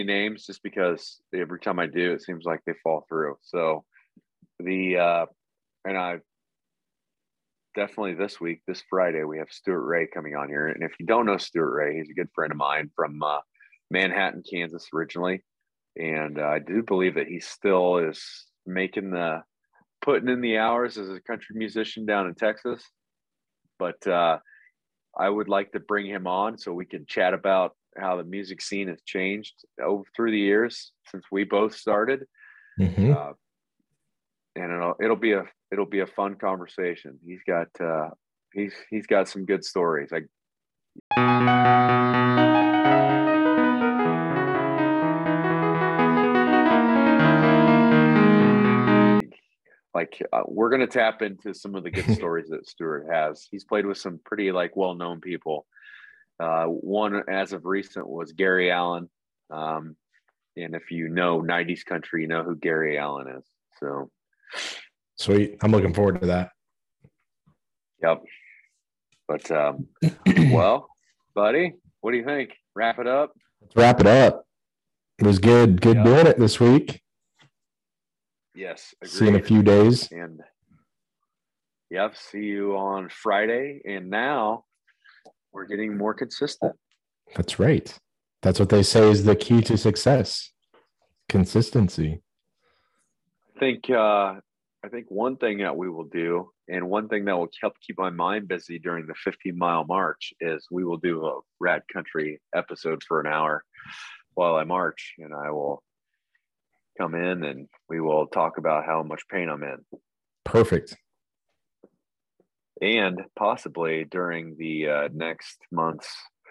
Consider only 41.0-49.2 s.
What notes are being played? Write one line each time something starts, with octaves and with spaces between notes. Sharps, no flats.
G#5
B2
G#5
B2
F#5
B2
B2
B2
D#4 F#5
G#5
D#4
F#5
C#3 F#5
E5
D#4
D#5
D#4
B4
B3
B4
B3 A#4
G#4
E3
C#3
F#4
F#4
C#3 E4
D#4
E3
E3 D#4
F#4
E3
G#4
E3
F#4
B3 G#4
G#4
B3
F#4
D#4
F#4
E4
A#3 D#4
E4
C#4
D#4
D#3
E4
A#3 E4
A#3
D#3
G#3
B2
B2
G#3 D#4